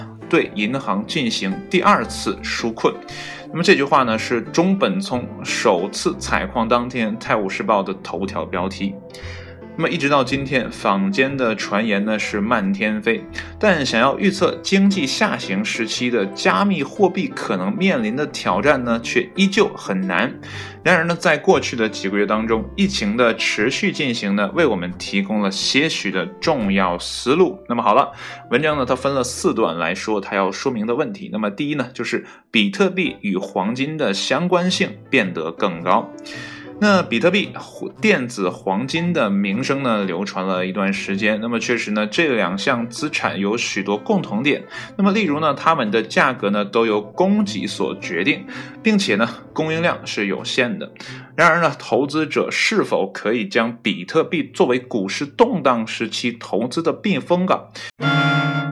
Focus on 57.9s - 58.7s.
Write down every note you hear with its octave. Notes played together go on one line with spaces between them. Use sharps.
D3 D#3 C#4 F5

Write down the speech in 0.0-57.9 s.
对银行进行第二次纾困。那么这句话呢，是中本聪首次采矿当天《泰晤士报》的头条标题。那么一直到今天，坊间的传言呢是漫天飞，但想要预测经济下行时期的加密货币可能面临的挑战呢，却依旧很难。然而呢，在过去的几个月当中，疫情的持续进行呢，为我们提供了些许的重要思路。那么好了，文章呢它分了四段来说它要说明的问题。那么第一呢，就是比特币与黄金的相关性变得更高。那比特币、电子黄金的名声呢，流传了一段时间。那么确实呢，这两项资产有许多共同点。那么例如呢，它们的价格呢都由供给所决定，并且呢，供应量是有限的。然而呢，投资者是否可以将比特币作为股市动荡时期投资的避风港？